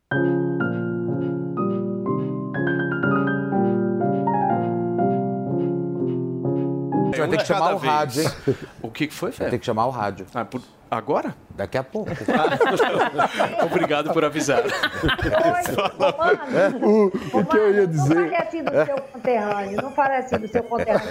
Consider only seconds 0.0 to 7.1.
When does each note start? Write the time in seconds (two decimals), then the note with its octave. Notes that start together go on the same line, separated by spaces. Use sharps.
0.11 C#3 F3 G6
0.60 A#2 F3 F6
1.08 C#3 F3
1.57 A#2 G3 D#6
2.06 C3 D#3 G3 C6
2.54 C#3 F3 G#6
2.67 G6
2.79 G6
2.91 F6
3.03 C#3 G3 F6
3.11 D#6
3.15 F6
3.27 G6
3.52 A#2 G3 G5
4.00 C#3 G3 F5
4.27 A#5
4.34 G#5
4.41 G5
4.50 A#2 F3 F5
4.98 C3 G3 F5
5.46 C#3 F3
5.95 C3 F3
6.43 C#3 F3
6.92 C3 D#3 G3 G#5